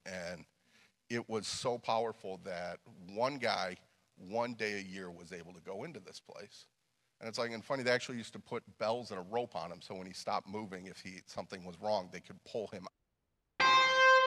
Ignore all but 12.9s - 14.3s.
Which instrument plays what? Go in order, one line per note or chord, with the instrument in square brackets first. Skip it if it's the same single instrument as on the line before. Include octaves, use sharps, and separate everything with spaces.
[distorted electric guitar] C5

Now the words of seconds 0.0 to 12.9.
And it was so powerful that one guy, one day a year, was able to go into this place. And it's like, and funny, they actually used to put bells and a rope on him so when he stopped moving, if he, something was wrong, they could pull him